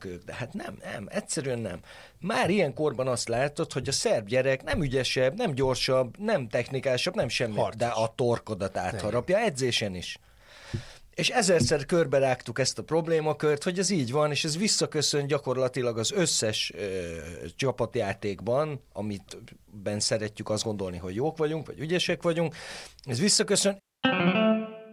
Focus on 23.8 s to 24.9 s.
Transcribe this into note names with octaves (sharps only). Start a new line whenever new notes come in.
C4
F#3
F3
F#3
A3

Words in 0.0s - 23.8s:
ők, de hát nem, nem, egyszerűen nem. Már ilyen korban azt látod, hogy a szerb gyerek nem ügyesebb, nem gyorsabb, nem technikásabb, nem semmi, Harcos. de a torkodat átharapja edzésen is. És ezerszer körbe rágtuk ezt a problémakört, hogy ez így van, és ez visszaköszön gyakorlatilag az összes ö, csapatjátékban, amit ben szeretjük azt gondolni, hogy jók vagyunk, vagy ügyesek vagyunk, ez visszaköszön,